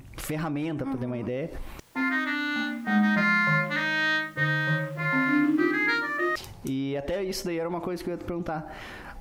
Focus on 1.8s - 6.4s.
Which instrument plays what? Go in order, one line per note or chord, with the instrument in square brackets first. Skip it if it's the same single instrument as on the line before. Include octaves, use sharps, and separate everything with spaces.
[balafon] C4 [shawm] F4
[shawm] D#4
D4
[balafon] A#3
[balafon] G#3 [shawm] D#4
[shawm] D#4
[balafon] F3 [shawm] F4
[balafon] D#3
[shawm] D4
D#4
[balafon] D3 [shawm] D#4
[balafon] D#3
[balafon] D#3 [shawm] F4
[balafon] C4
D4
D#4
[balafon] F4 [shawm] G4
[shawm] G#4
A#4
D5
[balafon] F4 [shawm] D#5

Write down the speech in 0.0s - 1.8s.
ferramenta, para uhum. ter uma uhum. ideia.